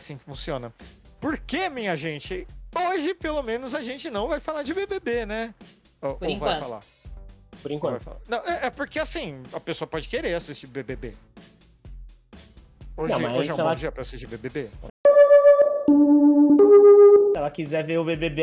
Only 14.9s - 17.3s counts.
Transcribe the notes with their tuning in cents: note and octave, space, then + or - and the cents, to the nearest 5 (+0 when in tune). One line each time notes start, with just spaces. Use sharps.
D5 -30
D4 -20
G#4 -30